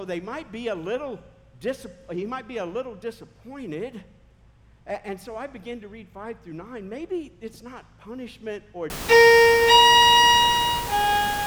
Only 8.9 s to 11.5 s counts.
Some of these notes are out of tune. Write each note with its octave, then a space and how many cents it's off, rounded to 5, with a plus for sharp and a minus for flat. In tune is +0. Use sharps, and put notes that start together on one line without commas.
A#4 -10
A#5 +40
G#4 -15